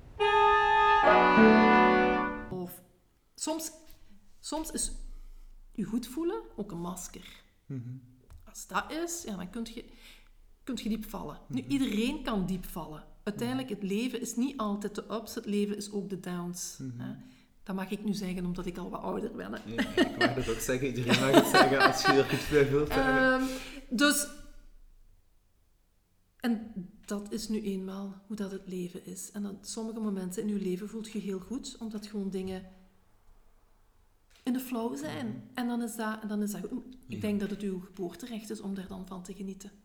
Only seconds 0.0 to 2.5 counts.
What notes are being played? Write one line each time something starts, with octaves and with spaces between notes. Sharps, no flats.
G#4 A5
F#3 B3 D4 D#5 G#5
A3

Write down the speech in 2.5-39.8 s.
Of soms, soms is je goed voelen ook een masker. Mhm. Als dat is, ja, dan kun je, kun je diep vallen. Nu, mhm. iedereen kan diep vallen. Uiteindelijk, het leven is niet altijd de ups, het leven is ook de downs. Hè? Dat mag ik nu zeggen, omdat ik al wat ouder ben. Ja, ik mag dat ook zeggen. Iedereen mag het zeggen als je er goed bij wilt um, dus... En dat is nu eenmaal hoe dat het leven is. En op sommige momenten in je leven voelt je heel goed, omdat gewoon dingen in de flow zijn. Mhm. En dan is dat, dan is dat goed. Ik denk dat het uw geboorterecht is om daar dan van te genieten.